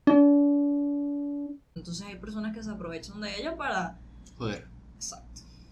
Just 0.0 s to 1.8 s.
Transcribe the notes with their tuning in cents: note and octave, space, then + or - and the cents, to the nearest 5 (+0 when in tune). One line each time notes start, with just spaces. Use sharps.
D4 -40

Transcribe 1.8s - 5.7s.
Entonces hay personas que se aprovechan de ello para... Joder. Exacto.